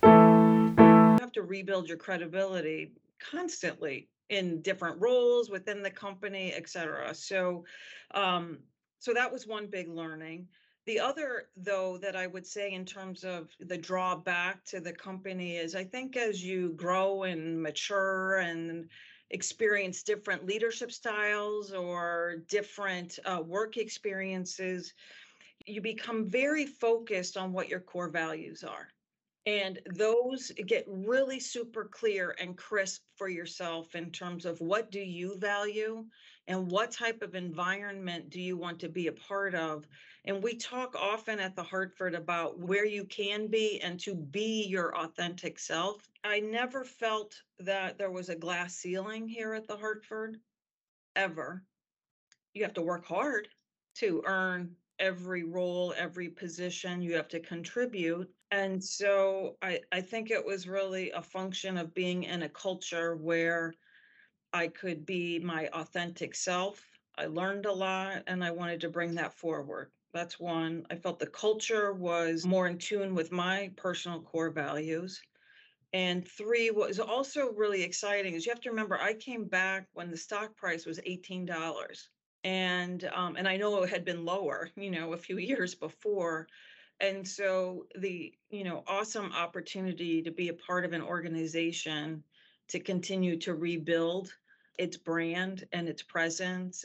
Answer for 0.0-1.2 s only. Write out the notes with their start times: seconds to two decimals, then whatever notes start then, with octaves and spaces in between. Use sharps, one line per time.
0.03 E3 A3 E4 A4
0.78 E3 A3 E4 A4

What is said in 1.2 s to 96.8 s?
have to rebuild your credibility constantly in different roles within the company, et cetera. So, um, so that was one big learning. The other, though, that I would say in terms of the drawback to the company is I think as you grow and mature and experience different leadership styles or different uh, work experiences, you become very focused on what your core values are. And those get really super clear and crisp for yourself in terms of what do you value and what type of environment do you want to be a part of. And we talk often at the Hartford about where you can be and to be your authentic self. I never felt that there was a glass ceiling here at the Hartford, ever. You have to work hard to earn every role, every position, you have to contribute. And so I, I think it was really a function of being in a culture where I could be my authentic self. I learned a lot and I wanted to bring that forward. That's one. I felt the culture was more in tune with my personal core values. And three, what was also really exciting is you have to remember I came back when the stock price was $18 and um, and I know it had been lower, you know, a few years before. And so the you know awesome opportunity to be a part of an organization to continue to rebuild its brand and its presence